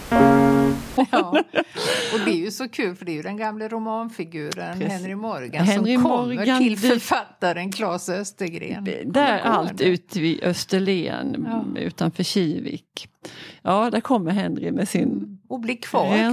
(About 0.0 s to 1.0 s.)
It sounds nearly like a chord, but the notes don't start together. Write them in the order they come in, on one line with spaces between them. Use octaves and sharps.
A#3 C#4 C#3